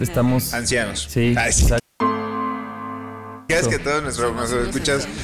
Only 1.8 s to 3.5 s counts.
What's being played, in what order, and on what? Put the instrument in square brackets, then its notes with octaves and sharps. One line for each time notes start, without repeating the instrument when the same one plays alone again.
[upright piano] G#1 A3 C6